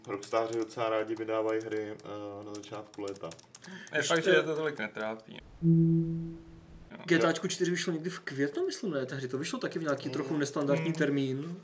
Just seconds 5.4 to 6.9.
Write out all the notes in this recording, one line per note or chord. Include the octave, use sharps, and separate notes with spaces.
E3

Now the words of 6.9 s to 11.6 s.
No. GTAčko 4 vyšlo někdy v květnu, myslím, ne? Tehdy to vyšlo taky v nějaký trochu nestandardní termín.